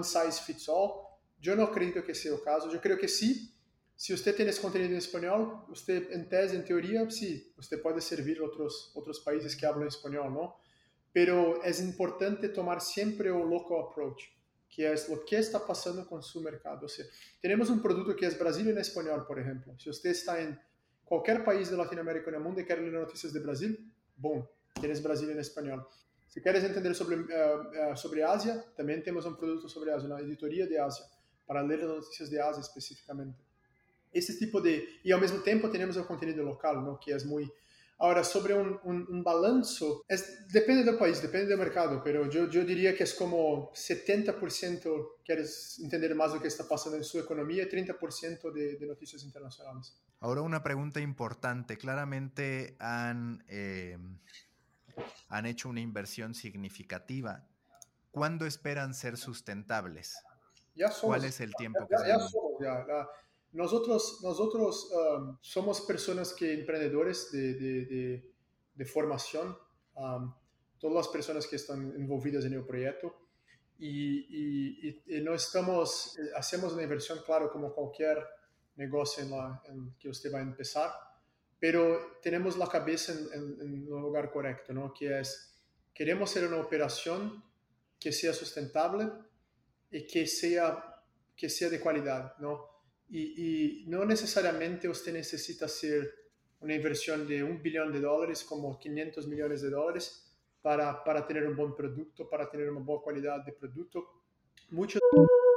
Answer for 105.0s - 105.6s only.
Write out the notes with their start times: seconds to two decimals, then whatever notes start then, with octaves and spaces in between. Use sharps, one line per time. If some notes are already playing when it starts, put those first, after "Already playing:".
Already playing: B4
105.12 E3 D4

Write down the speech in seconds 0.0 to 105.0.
size fits all, yo no creo que sea el caso. Yo creo que sí, si usted tiene esse contenido em espanhol, você, em tese, em teoria, sim, você pode servir outros outros países que falam espanhol, não? Pero é importante tomar sempre o local approach, que é o que está passando com seu mercado. Ou seja, temos um produto que é Brasil em espanhol, por exemplo. Se você está em qualquer país de Latinoamérica no mundo e quer ler notícias de Brasil, bom, tienes Brasil em espanhol. Se queres entender sobre uh, sobre Ásia, também temos um produto sobre Ásia, uma editoria de Ásia, para ler as notícias de Ásia especificamente esse tipo de... E ao mesmo tempo temos o conteúdo local, não? que é muito... Agora, sobre um, um, um balanço, é, depende do país, depende do mercado, mas eu, eu diria que é como 70% queres entender mais do que está passando em sua economia e 30% de, de notícias internacionais. Agora, uma pergunta importante. Claramente han, eh, han hecho una inversión significativa. ¿Cuándo esperan ser sustentables? Ya somos, ¿Cuál es el tiempo ya, que ya, se ya somos, ya. Nosotros, nosotros um, somos personas que emprendedores de, de, de, de formación, um, todas las personas que están envolvidas en el proyecto, y, y, y, no estamos, eh, hacemos una inversión, claro, como cualquier negocio en, la, en que usted va a empezar, pero tenemos la cabeza en, en, en el lugar correcto, ¿no? Que es, queremos hacer una operación que sea sustentable y que sea, que sea de calidad, ¿no? Y, no necesariamente usted necesita hacer una inversión de un billón de dólares, como 500 millones de dólares, para, para tener un buen producto, para tener una buena calidad de producto. Mucho